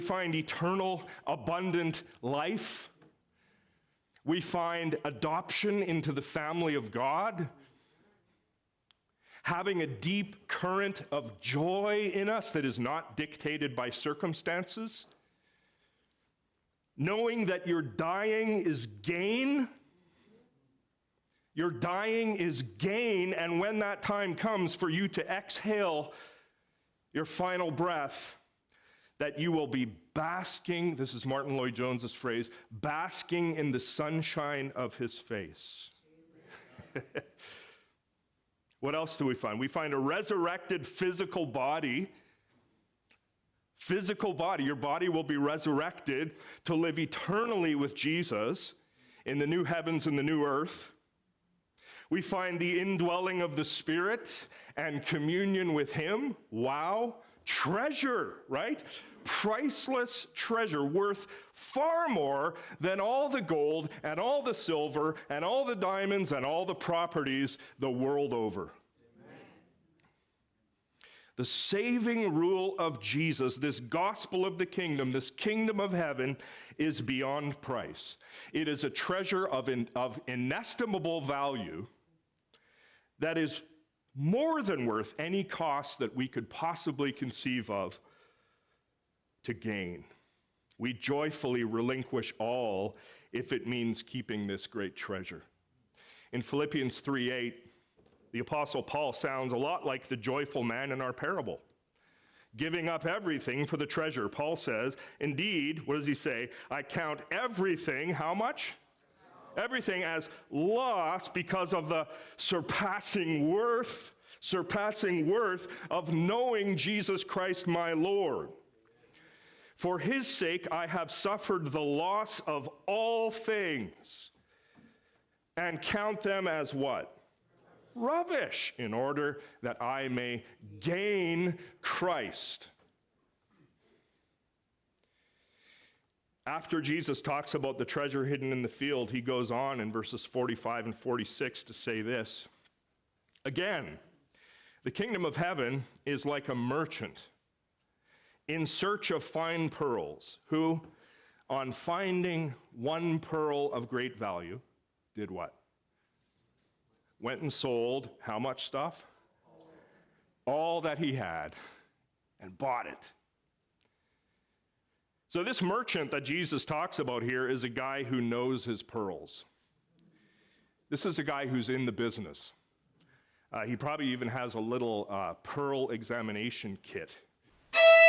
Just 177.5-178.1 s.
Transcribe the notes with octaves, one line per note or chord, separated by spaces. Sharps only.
E5